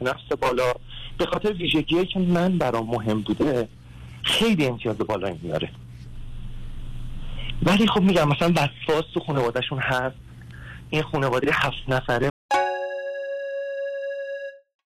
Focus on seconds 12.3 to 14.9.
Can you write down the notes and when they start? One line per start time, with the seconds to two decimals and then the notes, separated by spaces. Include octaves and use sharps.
12.51 F#4 C#5 G#5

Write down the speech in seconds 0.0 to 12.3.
نفس بالا به خاطر ویژگیهایی که من برام مهم بوده خیلی امتیاز بالایی میاره. ولی خب میگم مثلا وسواس تو خانوادهشون هست. این خانواده هفت نفره